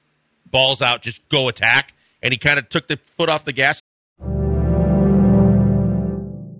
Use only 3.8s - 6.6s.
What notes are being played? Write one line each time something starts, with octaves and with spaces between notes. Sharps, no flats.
D2 A#2 E3 F3 G3